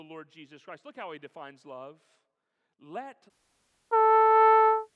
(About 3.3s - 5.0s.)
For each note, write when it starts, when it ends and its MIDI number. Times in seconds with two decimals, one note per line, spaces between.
3.93 4.80 69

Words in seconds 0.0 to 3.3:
Lord Jesus Christ. Look how he defines love. Let